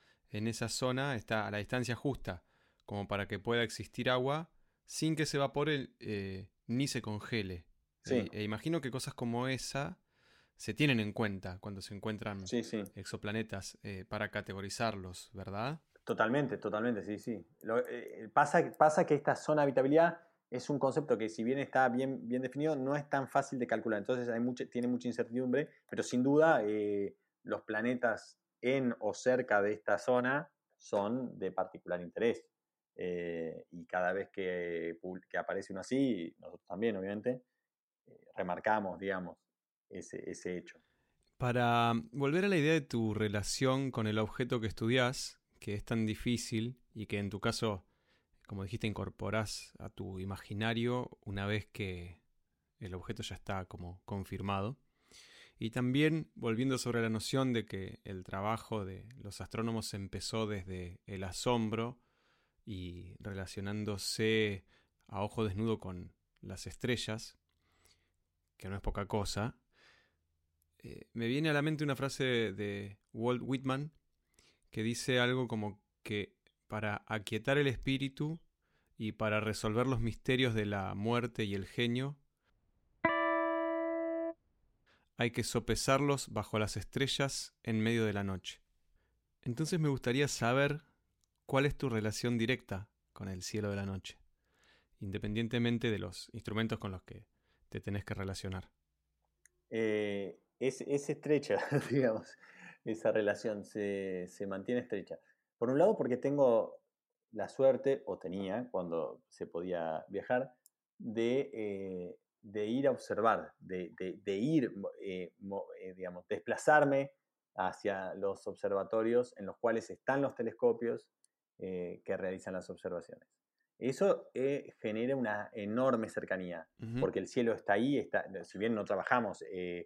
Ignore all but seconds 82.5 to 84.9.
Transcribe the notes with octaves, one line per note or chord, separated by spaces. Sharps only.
E4 D5